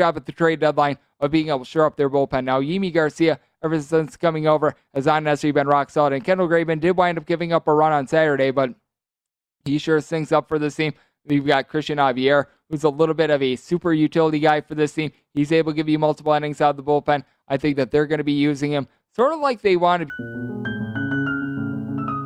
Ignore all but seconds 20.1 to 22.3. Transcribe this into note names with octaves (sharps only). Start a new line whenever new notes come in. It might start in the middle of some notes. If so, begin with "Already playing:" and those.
Already playing: F#6
A#2
B2
G#3
A2 G6
A2
C#3 F#6
C#3 F#6
C#3 F6
C#3
A2
A2
C#3
E6
C#3 D#6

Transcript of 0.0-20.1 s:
job at the trade deadline of being able to shore up their bullpen. Now, Yimi Garcia, ever since coming over, has not necessarily been rock solid. And Kendall Graveman did wind up giving up a run on Saturday, but he sure sings up for this team. We've got Cristian Javier, who's a little bit of a super utility guy for this team. He's able to give you multiple innings out of the bullpen. I think that they're going to be using him sort of like they wound up